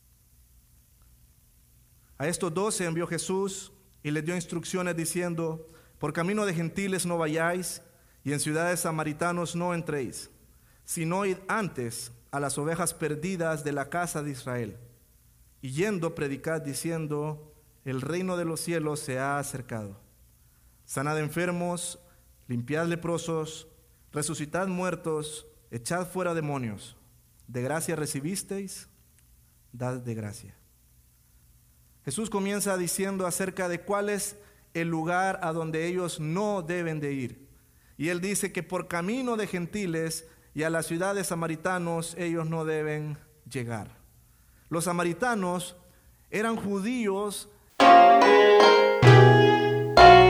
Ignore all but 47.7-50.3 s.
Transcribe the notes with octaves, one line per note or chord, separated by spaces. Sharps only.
F3 A#3 C#4 G4 C#5
G#3 B4
A#4 C5
B2 E4 G4 G#4
B1 F#3 F4 F#4 F5